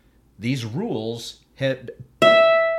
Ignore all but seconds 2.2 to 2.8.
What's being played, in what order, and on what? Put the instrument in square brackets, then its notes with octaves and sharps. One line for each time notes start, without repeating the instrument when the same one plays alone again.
[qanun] E5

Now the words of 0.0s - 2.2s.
These rules have